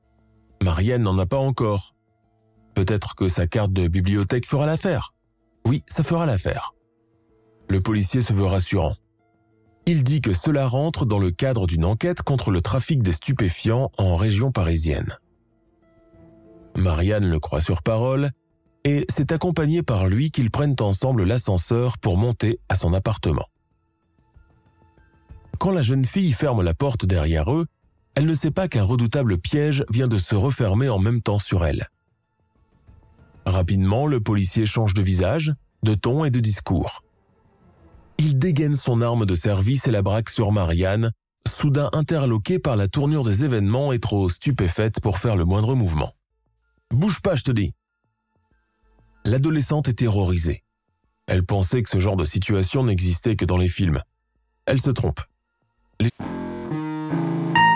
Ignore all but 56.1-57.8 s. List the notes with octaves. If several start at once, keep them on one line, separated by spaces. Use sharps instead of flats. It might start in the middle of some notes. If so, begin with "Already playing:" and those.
F1
D#3
C#3 E3
A1 A#5